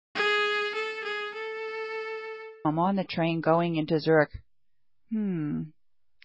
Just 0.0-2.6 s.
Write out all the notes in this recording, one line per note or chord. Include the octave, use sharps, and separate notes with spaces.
G#4
A4
G#4
A4